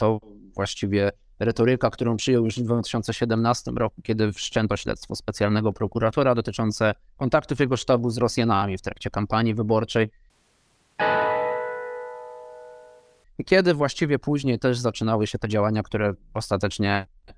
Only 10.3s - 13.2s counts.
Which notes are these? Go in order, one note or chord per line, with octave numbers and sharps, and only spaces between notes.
A4 B4 D#5 F#5 G#5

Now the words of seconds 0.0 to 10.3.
To właściwie retoryka, którą przyjął już w 2017 roku, kiedy wszczęto śledztwo specjalnego prokuratora dotyczące kontaktów jego sztabu z Rosjanami w trakcie kampanii wyborczej,